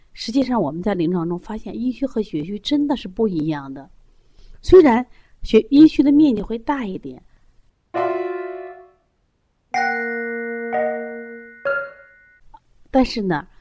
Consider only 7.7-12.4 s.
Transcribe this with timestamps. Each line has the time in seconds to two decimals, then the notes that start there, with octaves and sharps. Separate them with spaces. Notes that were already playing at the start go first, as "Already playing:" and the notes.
7.94 F4 F#4 D5 E5 C6
9.74 A#3 F#5 G5 F#6 A#6 C7
10.73 D#5 F#5
11.65 C#5 F6